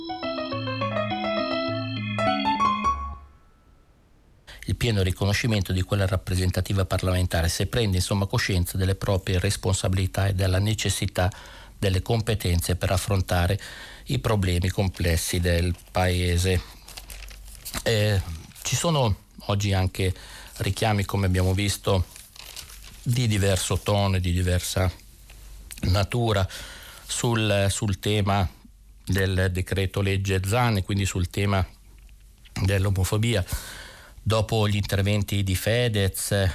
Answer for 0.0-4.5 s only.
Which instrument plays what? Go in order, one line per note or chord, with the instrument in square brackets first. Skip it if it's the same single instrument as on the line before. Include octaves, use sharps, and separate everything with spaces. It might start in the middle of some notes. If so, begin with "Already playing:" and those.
Already playing: [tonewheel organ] E4
[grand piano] F#5
[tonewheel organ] C4 [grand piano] E5
[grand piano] D#5
[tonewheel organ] A2 [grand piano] C#5
[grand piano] C5
[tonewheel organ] G#3 [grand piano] C#5
[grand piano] E5
D#5
[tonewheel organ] E4 [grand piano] F#5
[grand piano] E5
[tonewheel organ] C4 [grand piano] D#5
[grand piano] E5
[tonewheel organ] A2
G#3
[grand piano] E5
[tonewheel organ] C#4 [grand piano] F#5
[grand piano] A5
[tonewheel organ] G#3 [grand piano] C#6
[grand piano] C6
[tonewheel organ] C#2 [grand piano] C#6